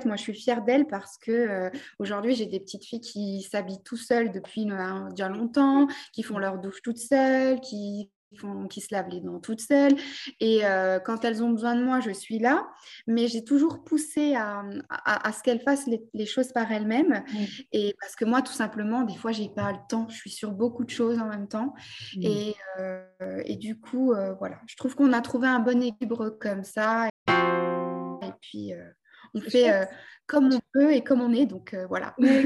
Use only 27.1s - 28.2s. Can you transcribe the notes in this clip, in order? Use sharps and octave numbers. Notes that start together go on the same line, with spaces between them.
F3 C4 F#4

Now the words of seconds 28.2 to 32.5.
Et puis on fait comme on peut et comme on est. Donc voilà.